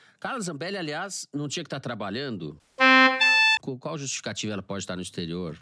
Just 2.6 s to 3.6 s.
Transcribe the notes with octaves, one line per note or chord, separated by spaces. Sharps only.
C4
A5